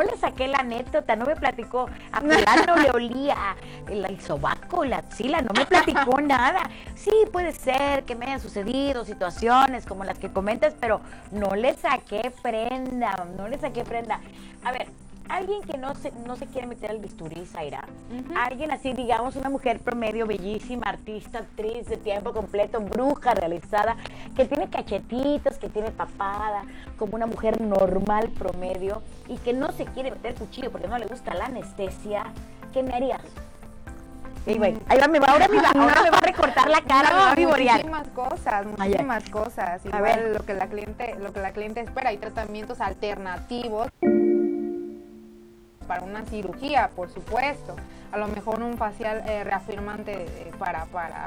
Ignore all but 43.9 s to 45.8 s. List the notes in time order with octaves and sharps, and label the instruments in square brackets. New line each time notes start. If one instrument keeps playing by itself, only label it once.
[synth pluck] A3 D4 F4